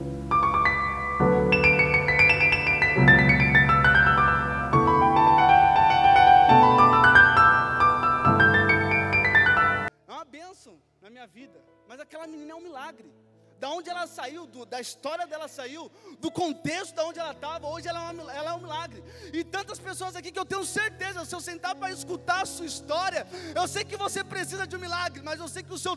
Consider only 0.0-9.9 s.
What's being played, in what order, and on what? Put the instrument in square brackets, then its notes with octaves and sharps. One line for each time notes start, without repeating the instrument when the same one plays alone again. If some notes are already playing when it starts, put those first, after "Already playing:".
Already playing: [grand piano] C#2 C#3 E3
D6
C#6
D6
B6
D2 D3 F#3 B3
E7
D7
C#7
C#7
B6
D7
E7
D7
E7
D7
B6
C#2 B2 F#3
A6
B6
C#7
D7
A6
E6
F#6
G6
E6
D6
E6
E2 D3 A3 E4 C#6
B5
G5
A5
A5
F#5
G5
G5
A5
F#5
G5
F#5
G5
B2 A3 D4 A5
B5
D6
E6
F#6
G6
E6
D6
E6
G2 D3 A3 E4 E6
G6
A6
C#7
D7
D7
B6
A6
F#6
E6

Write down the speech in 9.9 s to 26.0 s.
é uma bênção na minha vida. Mas aquela menina é um milagre da onde ela saiu, do, da história dela saiu, do contexto da onde ela estava, hoje ela é, uma, ela é, um milagre. E tantas pessoas aqui que eu tenho certeza, se eu sentar para escutar a sua história, eu sei que você precisa de um milagre, mas eu sei que o seu